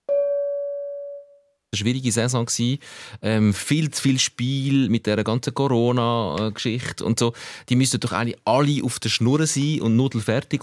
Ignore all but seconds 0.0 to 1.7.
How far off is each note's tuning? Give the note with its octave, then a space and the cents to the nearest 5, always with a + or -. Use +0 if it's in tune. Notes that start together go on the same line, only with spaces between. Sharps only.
C#5 +45